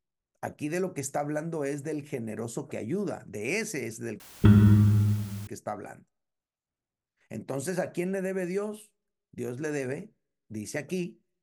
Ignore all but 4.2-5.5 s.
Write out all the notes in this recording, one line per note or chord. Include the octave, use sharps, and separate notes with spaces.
G#2 G3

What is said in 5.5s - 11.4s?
que está hablando. Entonces, ¿a quién le debe Dios? Dios le debe, dice aquí,